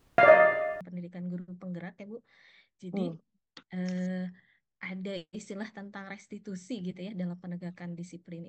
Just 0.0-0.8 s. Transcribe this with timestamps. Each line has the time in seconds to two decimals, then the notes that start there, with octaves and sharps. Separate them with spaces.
0.18 F5
0.23 D5
0.28 D#5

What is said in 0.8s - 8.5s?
pendidikan guru penggerak ya Bu, jadi hmm. uh, ada istilah tentang restitusi gitu ya dalam penegakan disiplin